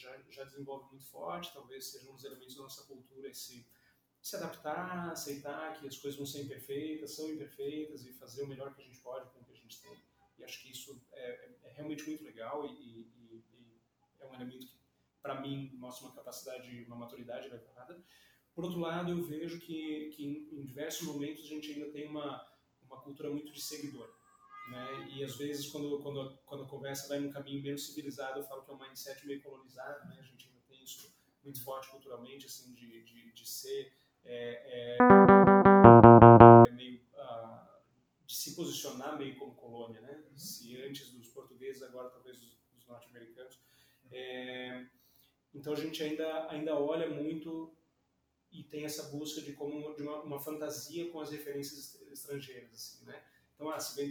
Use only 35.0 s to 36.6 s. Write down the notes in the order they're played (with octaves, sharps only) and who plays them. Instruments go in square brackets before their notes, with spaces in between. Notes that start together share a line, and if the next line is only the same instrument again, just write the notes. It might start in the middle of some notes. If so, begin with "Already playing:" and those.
Already playing: [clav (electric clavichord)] B3
G3
G3
G3
G3
A#2
A#2
A#2
A#2